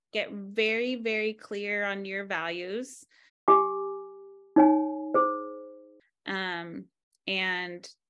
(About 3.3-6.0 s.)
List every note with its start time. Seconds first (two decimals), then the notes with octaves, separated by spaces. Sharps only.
3.48 G4 G#5 D6
4.56 D#4 C#5 G#5
5.14 G#4 C5